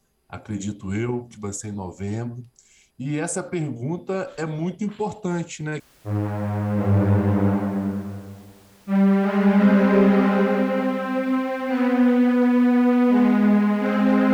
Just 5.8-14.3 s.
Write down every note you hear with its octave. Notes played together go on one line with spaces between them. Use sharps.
G#2
G2
G3
G#3
C4
C4
C4
B3
G#3
C4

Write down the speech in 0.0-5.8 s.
acredito eu, que vai ser em novembro. E essa pergunta é muito importante, né?